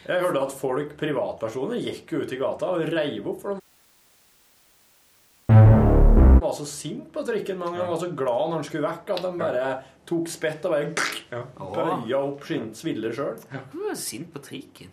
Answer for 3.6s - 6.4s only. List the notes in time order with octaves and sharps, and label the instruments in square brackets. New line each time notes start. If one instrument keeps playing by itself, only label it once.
[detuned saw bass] A2
D1
C2